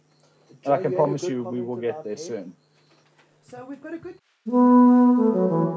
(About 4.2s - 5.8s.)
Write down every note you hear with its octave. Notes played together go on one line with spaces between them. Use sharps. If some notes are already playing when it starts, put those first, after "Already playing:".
A3
B3
A3
F#3
E3